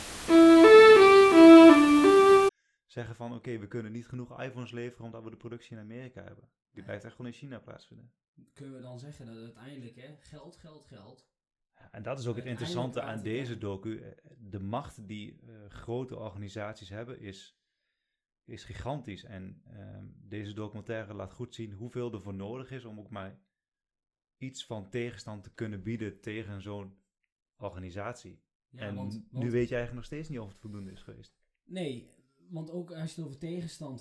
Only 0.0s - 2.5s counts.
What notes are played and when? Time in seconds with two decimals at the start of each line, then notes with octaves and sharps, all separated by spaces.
0.29 E4
0.64 A4
0.99 G4
1.35 E4
1.69 D4
2.04 G4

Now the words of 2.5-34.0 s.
zeggen van, oké, we kunnen niet genoeg iPhones leveren omdat we de productie in Amerika hebben. Die blijft echt gewoon in China plaatsvinden. kunnen we dan zeggen dat uiteindelijk, hè, geld, geld, geld. En dat is ook het interessante aan deze docu. Eh, De macht die eh, grote organisaties hebben is, is gigantisch. En ehm, deze documentaire laat goed zien hoeveel er voor nodig is om ook maar iets van tegenstand te kunnen bieden tegen zo'n organisatie. Ja, en want, want- nu weet je eigenlijk nog steeds niet of het voldoende is geweest. Nee, want ook als je het over tegenstand